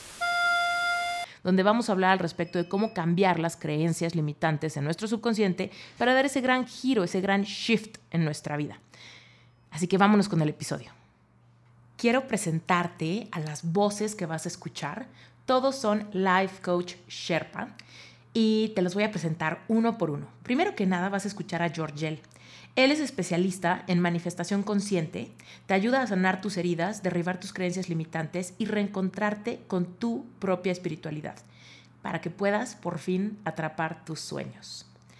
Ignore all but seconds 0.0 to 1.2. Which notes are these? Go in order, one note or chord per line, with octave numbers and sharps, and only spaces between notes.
F5